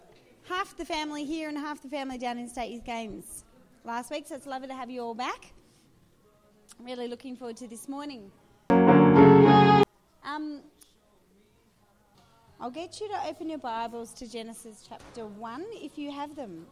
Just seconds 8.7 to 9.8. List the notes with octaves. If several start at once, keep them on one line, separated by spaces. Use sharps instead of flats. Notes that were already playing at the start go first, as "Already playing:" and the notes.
Already playing: F#3 A#3 C#4
D3 F#3 A#3 C#4
C#3 F#3 A3 A4
C#3 F#3 A3 G#4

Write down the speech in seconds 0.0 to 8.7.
half the family here and half the family down in State Youth Games last week. So it's lovely to have you all back. Really looking forward to this morning.